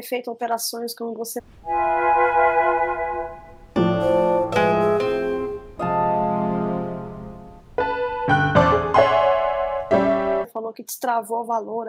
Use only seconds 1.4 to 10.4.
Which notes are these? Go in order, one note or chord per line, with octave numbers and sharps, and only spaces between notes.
F4 B4 E5 G#5
A2 F3 D4
C5
G#3 B4 E5
G#4
C4
C3 F3 G#3 D#5 F5 A5
B4 A5
G1 G5 F#6
E2 C5 D5 A5 D6
G#4
C#5 D5 E5 F#5 G#5 C6
G3 C#4 G4 E5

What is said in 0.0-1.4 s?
feito operações, como você